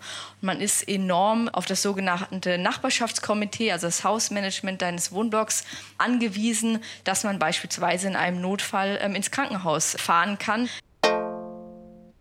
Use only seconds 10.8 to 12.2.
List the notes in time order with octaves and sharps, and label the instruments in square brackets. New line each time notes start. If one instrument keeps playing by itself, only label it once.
[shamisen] F3 A3 D#5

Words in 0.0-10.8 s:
Und man ist enorm auf das sogenannte Nachbarschaftskomitee, also das Hausmanagement deines Wohnblocks, angewiesen, dass man beispielsweise in einem Notfall ähm, ins Krankenhaus fahren kann.